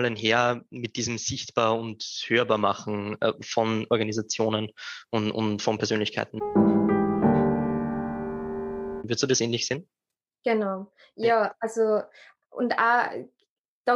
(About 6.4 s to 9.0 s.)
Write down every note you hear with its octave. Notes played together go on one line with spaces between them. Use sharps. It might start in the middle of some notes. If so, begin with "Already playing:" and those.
Already playing: G#4
A1 G#2 E3 G3
G4
D#2 D3 G3